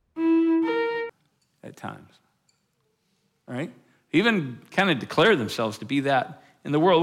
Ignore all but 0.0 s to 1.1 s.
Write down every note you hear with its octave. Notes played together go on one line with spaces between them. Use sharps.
E4
A#4